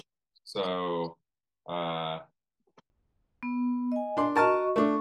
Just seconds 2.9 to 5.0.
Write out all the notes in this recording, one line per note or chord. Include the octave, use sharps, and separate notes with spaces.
B3
D#5 G#5
D4 C6
F#4 A#4 D#5 A5 C#6 F6
A3 D4 C#6